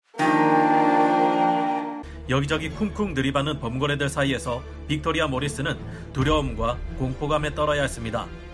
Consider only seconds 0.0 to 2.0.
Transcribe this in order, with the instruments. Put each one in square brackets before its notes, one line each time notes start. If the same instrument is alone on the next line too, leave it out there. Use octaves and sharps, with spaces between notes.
[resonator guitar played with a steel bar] D#3 [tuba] F3 [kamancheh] A#3 D4 [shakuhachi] G5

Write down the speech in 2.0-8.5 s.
여기저기 쿵쿵 들이받는 범고래들 사이에서 빅토리아 모리스는 두려움과 공포감에 떨어야 했습니다.